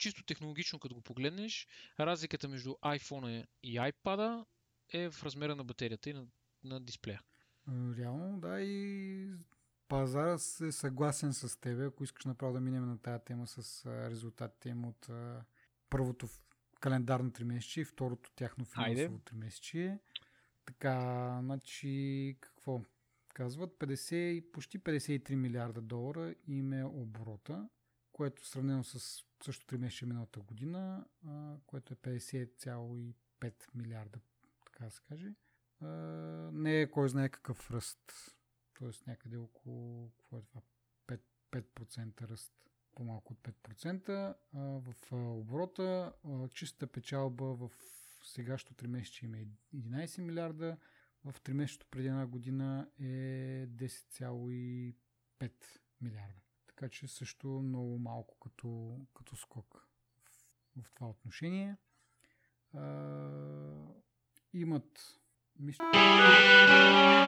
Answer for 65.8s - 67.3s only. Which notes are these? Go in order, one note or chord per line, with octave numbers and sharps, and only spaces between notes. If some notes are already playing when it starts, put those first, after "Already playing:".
Already playing: E4
G3 G#4
B4
F#3
G3
B4
G3 C#4
C#4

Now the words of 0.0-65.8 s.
чисто технологично, като го погледнеш, разликата между iPhone и iPad е в размера на батерията и на, на дисплея. Е, Реално, да, и пазара се съгласен с тебе, ако искаш направо да минем на тая тема с резултатите им от а, първото календарно тримесечие и второто тяхно финансово тримесечие. Така, значи, какво? Казват, 50, почти 53 милиарда долара им е оборота, което сравнено с също 3 месеца миналата година, което е 50,5 милиарда, така да се каже. Не е кой знае какъв ръст. Тоест някъде около какво е това? 5, 5% ръст. По-малко от 5%. А, в оборота а, чиста печалба в сегашното 3 месеца има 11 милиарда, в 3 месечето преди една година е 10,5 милиарда. Така че също много малко като, като скок в, в това отношение. А, имат, мисля,